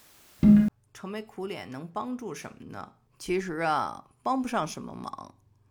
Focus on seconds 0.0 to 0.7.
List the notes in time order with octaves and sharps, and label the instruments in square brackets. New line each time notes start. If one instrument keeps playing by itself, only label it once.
[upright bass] G#3